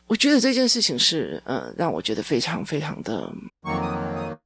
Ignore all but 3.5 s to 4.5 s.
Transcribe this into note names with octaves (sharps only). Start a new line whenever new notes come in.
F2 D#3 F#3 A#3 C#6
D#6
D#6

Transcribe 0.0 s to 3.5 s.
我觉得这件事情是呃让我觉得非常非常的